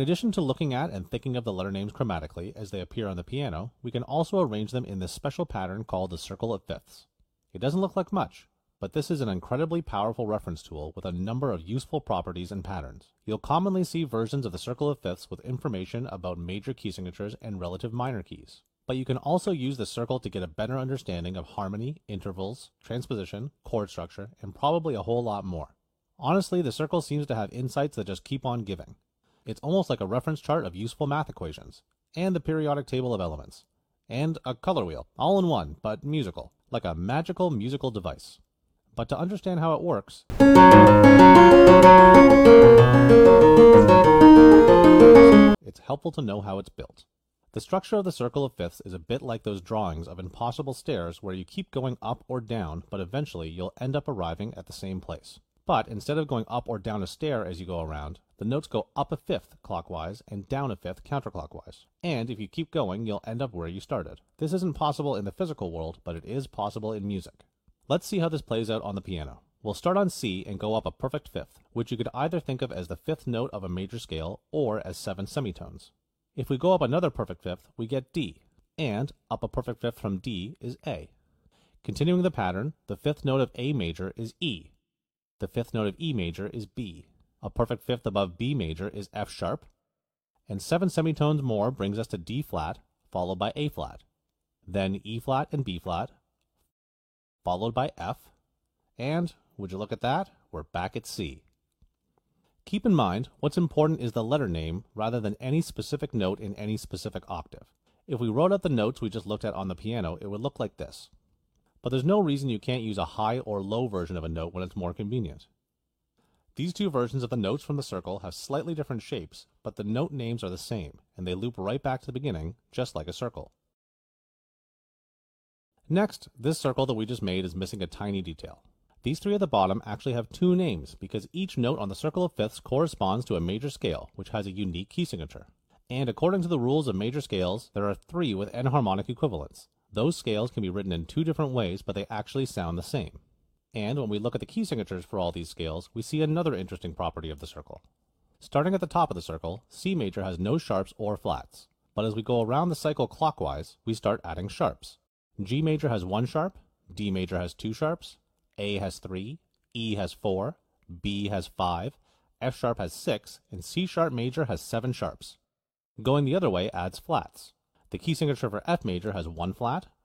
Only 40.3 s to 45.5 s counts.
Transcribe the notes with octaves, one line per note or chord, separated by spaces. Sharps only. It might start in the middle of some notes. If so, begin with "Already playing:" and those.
C#4
F#3
G#2
G#2
C#4
F#3
F4
C#4
F#3
F#3
F4
C#4
C#4
A#3
B2
B2
C#4
A#3
F#3
D#3
A#3
G#2
F#3
D#3
D#4
A#3
G#4
F3
D#4
A#3
C#4
G#3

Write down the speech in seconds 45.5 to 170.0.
it's helpful to know how it's built. The structure of the circle of fifths is a bit like those drawings of impossible stairs where you keep going up or down, but eventually you'll end up arriving at the same place. But instead of going up or down a stair as you go around, the notes go up a fifth clockwise and down a fifth counterclockwise. And if you keep going, you'll end up where you started. This isn't possible in the physical world, but it is possible in music. Let's see how this plays out on the piano. We'll start on C and go up a perfect fifth, which you could either think of as the fifth note of a major scale or as seven semitones. If we go up another perfect fifth, we get D, and up a perfect fifth from D is A. Continuing the pattern, the fifth note of A major is E. The fifth note of E major is B. A perfect fifth above B major is F sharp. And seven semitones more brings us to D flat, followed by A flat. Then E flat and B flat, followed by F, and would you look at that? We're back at C. Keep in mind, what's important is the letter name rather than any specific note in any specific octave. If we wrote out the notes we just looked at on the piano, it would look like this. But there's no reason you can't use a high or low version of a note when it's more convenient. These two versions of the notes from the circle have slightly different shapes, but the note names are the same, and they loop right back to the beginning, just like a circle. Next, this circle that we just made is missing a tiny detail. These three at the bottom actually have two names because each note on the circle of fifths corresponds to a major scale, which has a unique key signature. And according to the rules of major scales, there are three with enharmonic equivalents. Those scales can be written in two different ways, but they actually sound the same. And when we look at the key signatures for all these scales, we see another interesting property of the circle. Starting at the top of the circle, C major has no sharps or flats. But as we go around the cycle clockwise, we start adding sharps. G major has one sharp, D major has two sharps, a has 3, E has 4, B has 5, F sharp has 6, and C sharp major has 7 sharps. Going the other way adds flats. The key signature for F major has 1 flat,